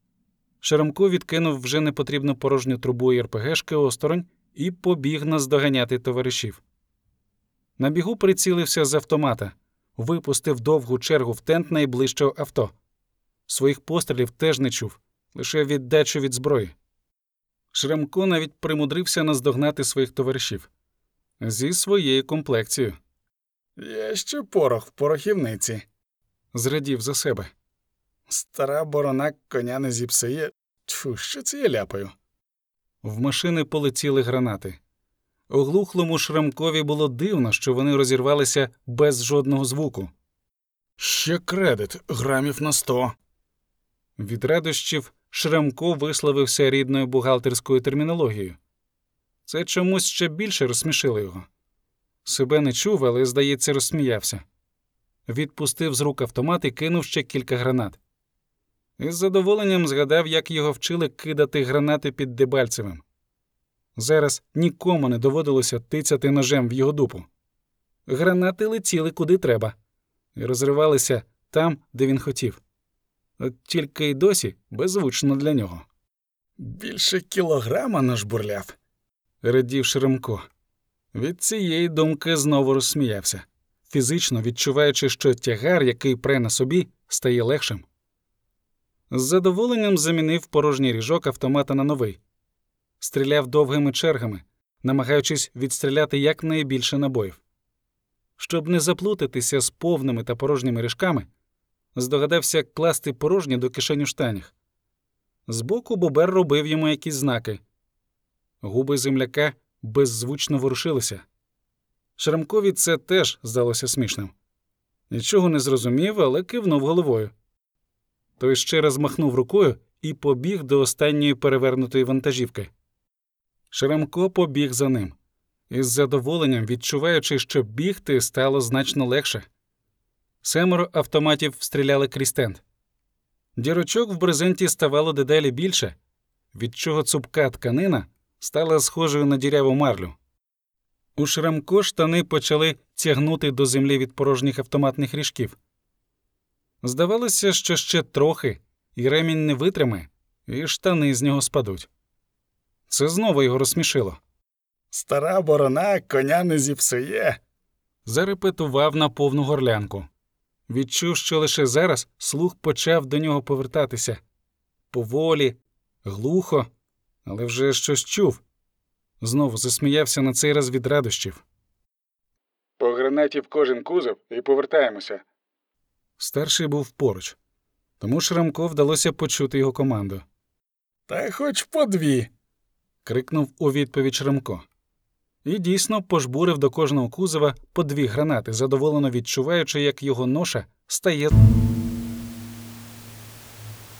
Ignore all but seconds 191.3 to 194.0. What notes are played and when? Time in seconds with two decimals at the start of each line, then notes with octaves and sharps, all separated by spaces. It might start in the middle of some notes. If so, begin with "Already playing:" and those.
191.31 A2 A#3